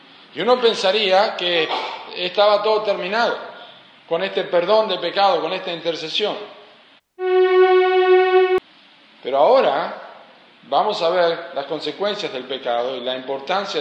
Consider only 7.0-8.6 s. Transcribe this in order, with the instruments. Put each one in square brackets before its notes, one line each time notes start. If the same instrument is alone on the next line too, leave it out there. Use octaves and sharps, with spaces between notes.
[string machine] F#4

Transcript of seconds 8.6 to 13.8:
Pero ahora vamos a ver las consecuencias del pecado y la importancia